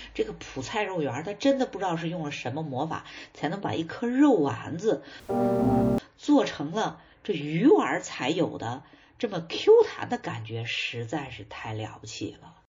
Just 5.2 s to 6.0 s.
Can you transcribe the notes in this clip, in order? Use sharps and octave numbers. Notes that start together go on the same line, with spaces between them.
B2 G3 A#3
C2 A#2 G3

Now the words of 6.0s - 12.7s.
做成了这鱼丸才有的 这么 Q 弹的感觉，实在是太了不起了。